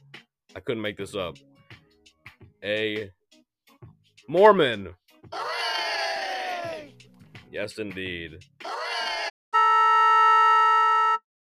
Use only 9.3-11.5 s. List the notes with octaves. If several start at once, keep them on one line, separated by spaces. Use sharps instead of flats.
A4 A#5